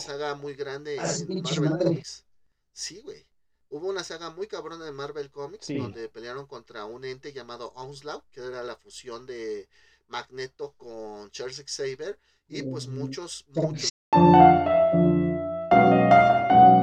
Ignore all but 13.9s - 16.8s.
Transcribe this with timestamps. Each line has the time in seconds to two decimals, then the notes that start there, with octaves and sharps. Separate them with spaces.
14.13 F2 D3 F3 A5
14.34 F#5
14.40 F5
14.66 E5
14.92 F2 D3 F3
15.71 B1 B2 G#3 C#4 F5
15.91 D#5
16.11 F5
16.30 F5
16.50 B1 B2 G#3 C#4 F#5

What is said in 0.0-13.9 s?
saga muy grande ah, en Marvel Sí, güey. Hubo una saga muy cabrona de Marvel Comics donde pelearon contra un ente llamado Onslaught, que era la fusión de Magneto con Charles Xavier y pues muchos muchos